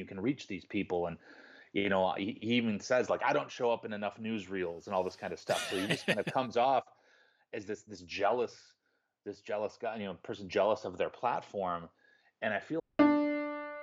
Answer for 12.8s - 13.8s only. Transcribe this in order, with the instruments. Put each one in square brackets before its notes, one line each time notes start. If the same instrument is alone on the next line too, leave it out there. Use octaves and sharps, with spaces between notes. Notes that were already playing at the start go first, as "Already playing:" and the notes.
[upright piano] D4